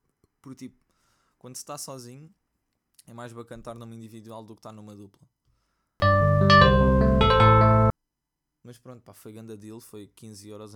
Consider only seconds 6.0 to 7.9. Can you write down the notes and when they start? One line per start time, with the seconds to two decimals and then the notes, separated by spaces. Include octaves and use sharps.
6.02 G2 D5
6.21 D3
6.41 G3
6.50 D5
6.61 C2 C5
6.81 C3
7.01 A3
7.21 A1 A4
7.30 C5
7.40 A2 A4
7.61 A3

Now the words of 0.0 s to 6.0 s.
porque, tipo, quando se está sozinho, é mais bacana estar numa individual do que estar numa dupla.